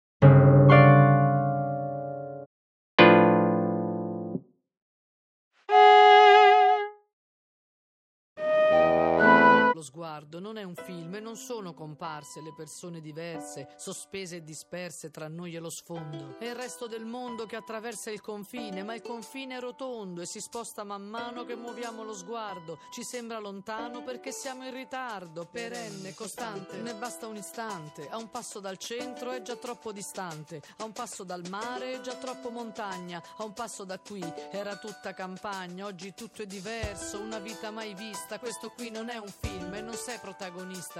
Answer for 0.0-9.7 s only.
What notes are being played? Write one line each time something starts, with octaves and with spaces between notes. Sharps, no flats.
G1 C#3 C4
D5 F5 F#5 C6 C#6
A2 F3 D4 F4 B4
G#4 F#5
D#5
E2 G5
A3 C4 B4 B5 F#6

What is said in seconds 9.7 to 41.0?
lo sguardo. Non è un film e non sono comparse le persone diverse, sospese e disperse tra noi e lo sfondo. È il resto del mondo che attraversa il confine, ma il confine è rotondo e si sposta man mano che muoviamo lo sguardo. Ci sembra lontano perché siamo in ritardo, perenne, costante. Ne basta un istante. A un passo dal centro è già troppo distante. A un passo dal mare è già troppo montagna. A un passo da qui era tutta campagna, oggi tutto è diverso, una vita mai vista. Questo qui non è un film e non sei protagonista.